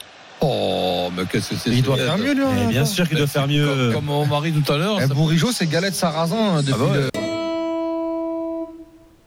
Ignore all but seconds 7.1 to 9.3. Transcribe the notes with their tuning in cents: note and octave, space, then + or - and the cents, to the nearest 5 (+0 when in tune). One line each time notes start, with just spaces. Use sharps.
E4 -5